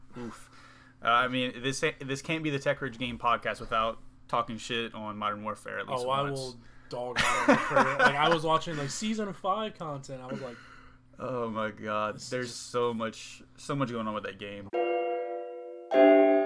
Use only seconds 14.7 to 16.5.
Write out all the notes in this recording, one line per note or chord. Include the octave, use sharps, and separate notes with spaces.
F4 B4 D5 F5
D4 G4 C5 E5 G5